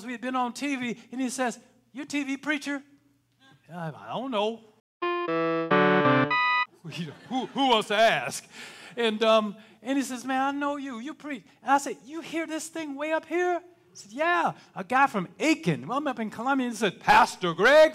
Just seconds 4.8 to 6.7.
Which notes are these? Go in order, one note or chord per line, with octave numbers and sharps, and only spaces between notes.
F4
E3
D3 F#3
C3 D4
B5 D#6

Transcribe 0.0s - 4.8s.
we had been on TV, and he says, "You TV preacher?" I don't know.